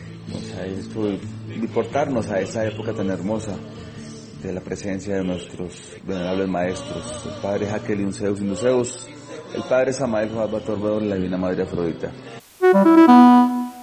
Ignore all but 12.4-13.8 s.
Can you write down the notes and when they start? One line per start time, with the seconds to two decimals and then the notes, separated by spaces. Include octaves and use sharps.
12.62 F#4
12.74 G3
12.85 E4
12.96 E4
13.08 B3